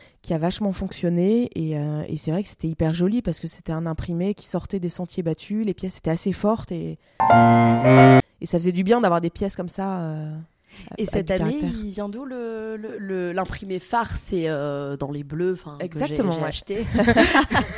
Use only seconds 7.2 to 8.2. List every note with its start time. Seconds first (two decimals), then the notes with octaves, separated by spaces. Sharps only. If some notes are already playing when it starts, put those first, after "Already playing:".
Already playing: G5 A5 A#5 C6
7.30 A#2 F5
7.84 C3 D#5
7.97 F5